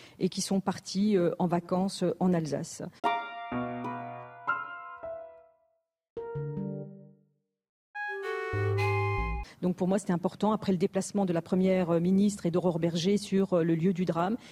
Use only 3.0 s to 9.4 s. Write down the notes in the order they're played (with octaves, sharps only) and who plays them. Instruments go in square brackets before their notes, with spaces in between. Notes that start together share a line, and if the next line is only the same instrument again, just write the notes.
[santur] F5 A#5 D6
[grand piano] B2
[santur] B4
[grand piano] C6 E6 F6
E5
[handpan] A#4
D3
G3
[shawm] G#5
[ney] G4
[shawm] F#4 [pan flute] A4
[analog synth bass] G#2 [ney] G4
[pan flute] G#5 [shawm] C6
[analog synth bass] A1